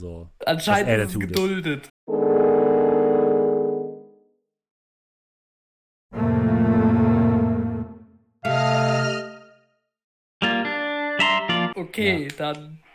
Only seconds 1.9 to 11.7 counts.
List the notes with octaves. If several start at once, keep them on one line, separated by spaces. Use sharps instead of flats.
D#3 G#3 B3 D4 G#4 A4
F2 A2 C3 A3 A#3
C3 A3 D#5 F5 F6
G3 A#3 F4
D4
G3 E5 A#5 C6
F3 A#3 F4 D5